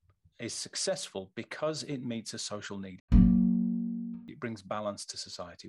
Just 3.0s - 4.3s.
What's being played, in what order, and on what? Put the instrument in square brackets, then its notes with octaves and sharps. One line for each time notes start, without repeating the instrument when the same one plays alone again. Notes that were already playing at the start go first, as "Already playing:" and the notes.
[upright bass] F#3 A#3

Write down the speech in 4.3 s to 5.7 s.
It brings balance to society.